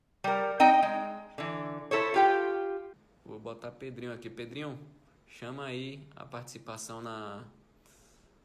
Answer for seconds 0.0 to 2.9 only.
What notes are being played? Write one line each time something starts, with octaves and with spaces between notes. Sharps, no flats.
G3 A#4
C4 D#4 D#5 G5
G#3
D3 E3
E4 A4 C5 C#5
F4 G4 G5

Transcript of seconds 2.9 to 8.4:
Vou botar Pedrinho aqui. Pedrinho, chama aí a participação na.